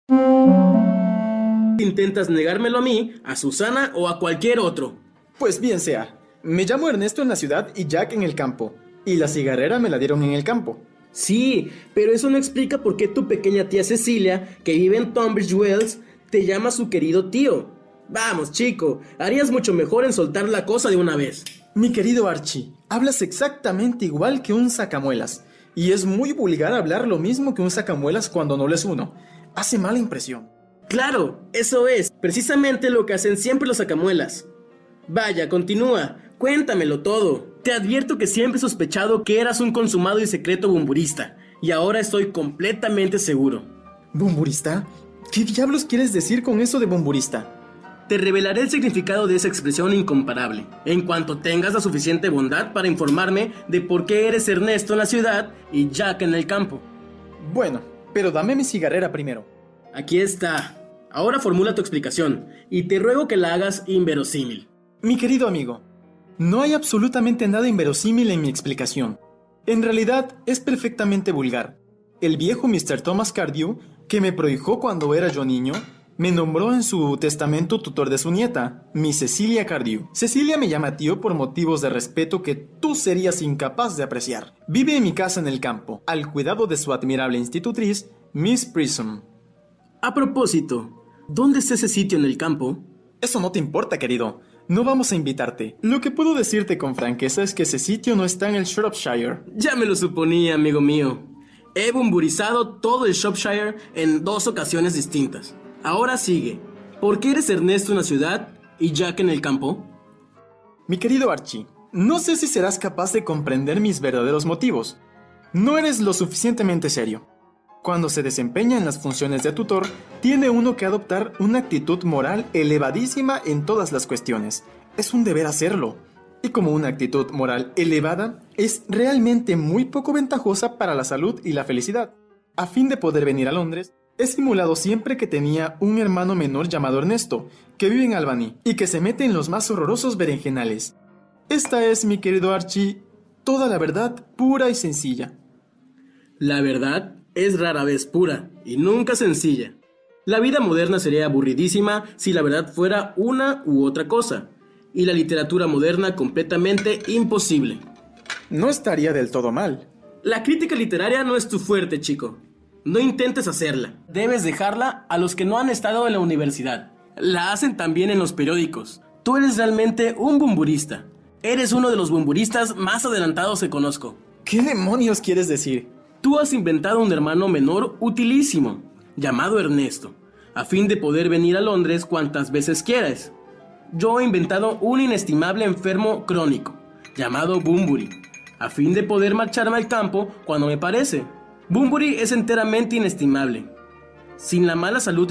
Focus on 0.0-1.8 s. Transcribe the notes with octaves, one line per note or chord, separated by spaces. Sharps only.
C4
F#3
A3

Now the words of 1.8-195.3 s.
intentas negármelo a mí, a Susana o a cualquier otro. Pues bien sea. Me llamo Ernesto en la ciudad y Jack en el campo. Y la cigarrera me la dieron en el campo. Sí, pero eso no explica por qué tu pequeña tía Cecilia, que vive en Tunbridge Wells, te llama su querido tío. Vamos, chico, harías mucho mejor en soltar la cosa de una vez. Mi querido Archie, hablas exactamente igual que un sacamuelas. Y es muy vulgar hablar lo mismo que un sacamuelas cuando no les uno. Hace mala impresión. Claro, eso es precisamente lo que hacen siempre los sacamuelas. Vaya, continúa, cuéntamelo todo. Te advierto que siempre he sospechado que eras un consumado y secreto bumburista, y ahora estoy completamente seguro. ¿Bumburista? ¿Qué diablos quieres decir con eso de bumburista? Te revelaré el significado de esa expresión incomparable, en cuanto tengas la suficiente bondad para informarme de por qué eres Ernesto en la ciudad y Jack en el campo. Bueno, pero dame mi cigarrera primero. Aquí está. Ahora formula tu explicación, y te ruego que la hagas inverosímil. Mi querido amigo, no hay absolutamente nada inverosímil en mi explicación. En realidad es perfectamente vulgar. El viejo Mr. Thomas Cardew, que me prohijó cuando era yo niño, me nombró en su testamento tutor de su nieta, mi Cecilia Cardew. Cecilia me llama tío por motivos de respeto que tú serías incapaz de apreciar. Vive en mi casa en el campo, al cuidado de su admirable institutriz, Miss Prism. A propósito, ¿dónde está ese sitio en el campo? Eso no te importa, querido. No vamos a invitarte. Lo que puedo decirte con franqueza es que ese sitio no está en el Shropshire. Ya me lo suponía, amigo mío. He bumburizado todo el Shropshire en dos ocasiones distintas. Ahora sigue. ¿Por qué eres Ernesto en la ciudad y Jack en el campo? Mi querido Archie, no sé si serás capaz de comprender mis verdaderos motivos. No eres lo suficientemente serio. Cuando se desempeña en las funciones de tutor, tiene uno que adoptar una actitud moral elevadísima en todas las cuestiones. Es un deber hacerlo. Y como una actitud moral elevada, es realmente muy poco ventajosa para la salud y la felicidad. A fin de poder venir a Londres, He simulado siempre que tenía un hermano menor llamado Ernesto, que vive en Albany y que se mete en los más horrorosos berenjenales. Esta es, mi querido Archie, toda la verdad pura y sencilla. La verdad es rara vez pura y nunca sencilla. La vida moderna sería aburridísima si la verdad fuera una u otra cosa, y la literatura moderna completamente imposible. No estaría del todo mal. La crítica literaria no es tu fuerte, chico. No intentes hacerla. Debes dejarla a los que no han estado en la universidad. La hacen también en los periódicos. Tú eres realmente un bumburista. Eres uno de los bumburistas más adelantados que conozco. ¿Qué demonios quieres decir? Tú has inventado un hermano menor utilísimo, llamado Ernesto, a fin de poder venir a Londres cuantas veces quieras. Yo he inventado un inestimable enfermo crónico, llamado Bumburi, a fin de poder marcharme al campo cuando me parece. Bumburi es enteramente inestimable. Sin la mala salud